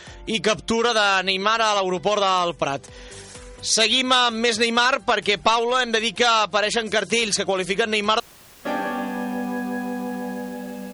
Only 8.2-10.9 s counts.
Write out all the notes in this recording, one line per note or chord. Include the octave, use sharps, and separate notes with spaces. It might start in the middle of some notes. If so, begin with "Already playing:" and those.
G3 B3 C#4 D4 G5 G#5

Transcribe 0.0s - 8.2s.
i captura de Neymar a l'aeroport del Prat. Seguim amb més Neymar perquè, Paula, hem de dir que apareixen cartells que qualifiquen Neymar